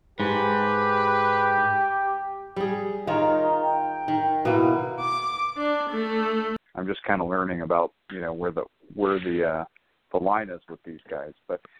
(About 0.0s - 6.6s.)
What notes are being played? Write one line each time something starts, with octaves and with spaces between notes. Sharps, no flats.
G#2 G4 B4
G3 G#4
D#3 D#4 F4 C#5
G5
D#3
B2 A#3 E4
D6
D4
A3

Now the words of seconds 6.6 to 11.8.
I'm just kind of learning about you know where the where the uh, the line is with these guys. But